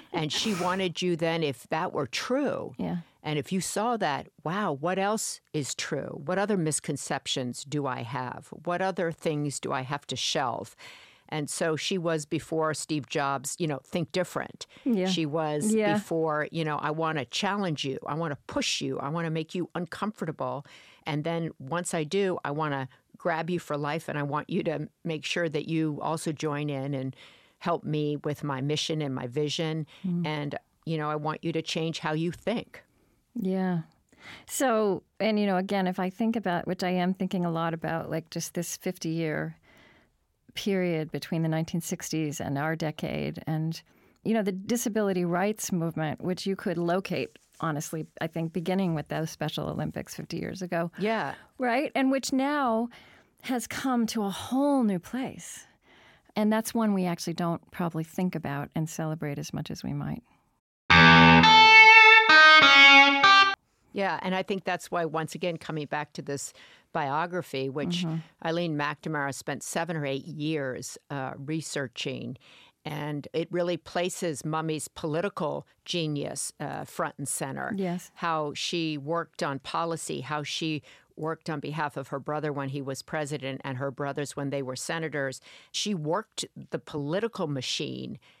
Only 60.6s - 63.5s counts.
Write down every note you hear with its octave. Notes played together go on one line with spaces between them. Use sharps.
E2
A4
D#4
C#4
G4